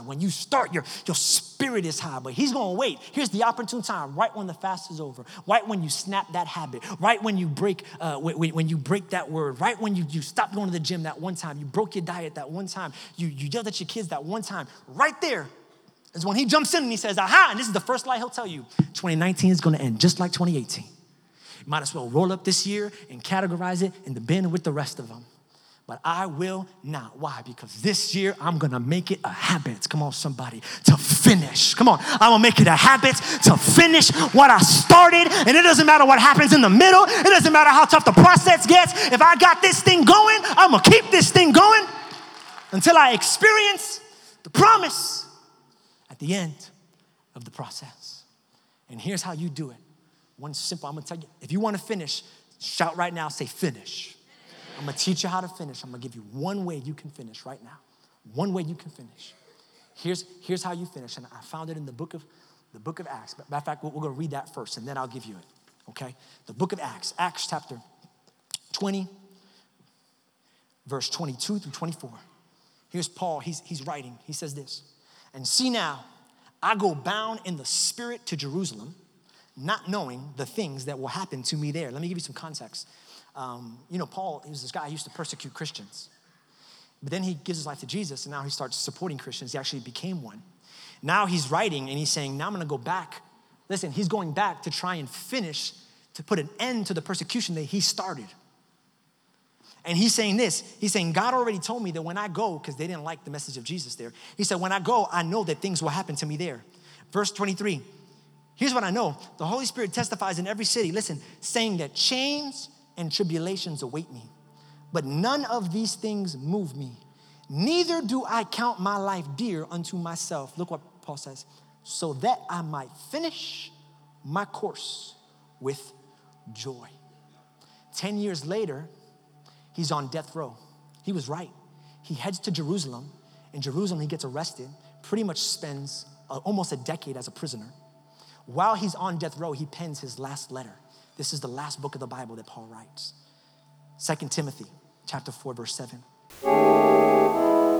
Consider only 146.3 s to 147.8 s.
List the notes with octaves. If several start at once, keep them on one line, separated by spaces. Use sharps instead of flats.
D#2 A3 C#4 G4 G#4 C#5
G#3 B3 E4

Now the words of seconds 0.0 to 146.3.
When you start, your, your spirit is high. But he's gonna wait. Here's the opportune time, right when the fast is over, right when you snap that habit, right when you break, uh, when, when you break that word, right when you, you stop going to the gym that one time, you broke your diet that one time, you, you yelled at your kids that one time, right there is when he jumps in and he says, aha, and this is the first lie he'll tell you 2019 is gonna end just like 2018. You Might as well roll up this year and categorize it in the bin with the rest of them. But I will not. Why? Because this year I'm gonna make it a habit. Come on, somebody, to finish. Come on, I'm gonna make it a habit to finish what I started. And it doesn't matter what happens in the middle, it doesn't matter how tough the process gets. If I got this thing going, I'm gonna keep this thing going until I experience the promise the end of the process. And here's how you do it one simple, I'm gonna tell you, if you wanna finish, shout right now, say finish. I'm gonna teach you how to finish. I'm gonna give you one way you can finish right now. One way you can finish. Here's, here's how you finish. And I found it in the book of the book of Acts. Matter of fact, we're going to read that first, and then I'll give you it. Okay? The book of Acts, Acts chapter 20, verse 22 through 24. Here's Paul, he's, he's writing. He says this And see now, I go bound in the spirit to Jerusalem, not knowing the things that will happen to me there. Let me give you some context. Um, you know, Paul, he was this guy who used to persecute Christians. But then he gives his life to Jesus, and now he starts supporting Christians. He actually became one. Now he's writing and he's saying, Now I'm gonna go back. Listen, he's going back to try and finish, to put an end to the persecution that he started. And he's saying this He's saying, God already told me that when I go, because they didn't like the message of Jesus there, he said, When I go, I know that things will happen to me there. Verse 23, here's what I know the Holy Spirit testifies in every city, listen, saying that chains and tribulations await me. But none of these things move me. Neither do I count my life dear unto myself. Look what Paul says. So that I might finish my course with joy. 10 years later, he's on death row. He was right. He heads to Jerusalem. In Jerusalem, he gets arrested, pretty much spends uh, almost a decade as a prisoner. While he's on death row, he pens his last letter. This is the last book of the Bible that Paul writes. 2 Timothy chapter 4, verse 7.